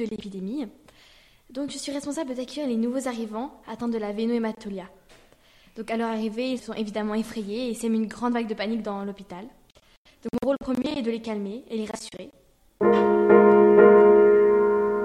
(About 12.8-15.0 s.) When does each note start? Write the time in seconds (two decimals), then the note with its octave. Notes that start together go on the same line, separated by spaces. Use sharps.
12.81 G#3 F4 A#4
13.29 G#3 F4 A#4
13.77 G#3 F4 A#4